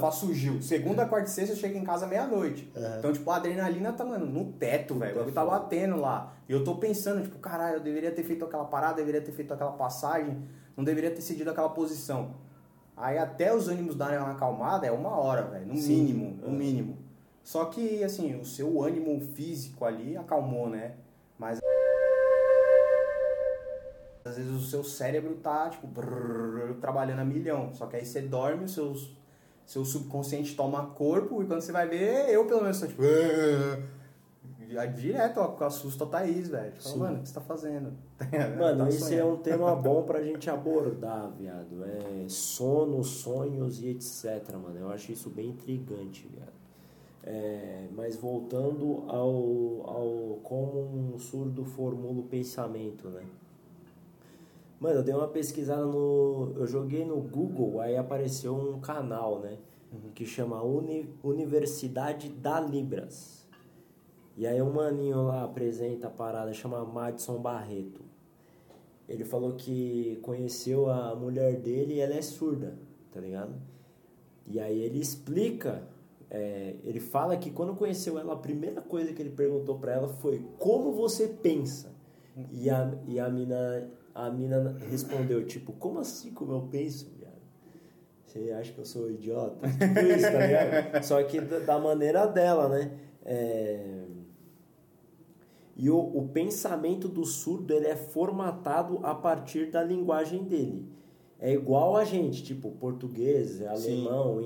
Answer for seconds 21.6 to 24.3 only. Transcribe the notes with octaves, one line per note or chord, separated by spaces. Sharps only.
C5 D5